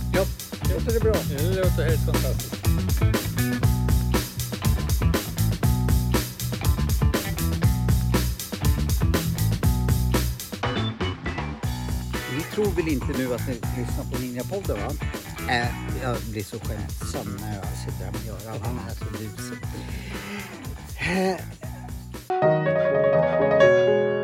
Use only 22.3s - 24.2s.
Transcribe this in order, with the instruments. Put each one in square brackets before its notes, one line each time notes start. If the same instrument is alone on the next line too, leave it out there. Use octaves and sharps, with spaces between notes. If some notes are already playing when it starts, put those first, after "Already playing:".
Already playing: [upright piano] F#4
D#3 F#3 D#5
F#2 C#5
D#5
C#5
C#3 G#3 D#5
C#5
E2 D#5
C#5
D#5
C#3 G#3 C#5
D#5
B2 C#5
G#3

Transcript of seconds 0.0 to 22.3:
Ja, Låter det bra? det låter helt fantastiskt. Tror väl inte nu att ni lyssnar på Ninjapodden va? Eh, jag blir så skötsam när jag sitter här med Göran. Han är så busig. Eh,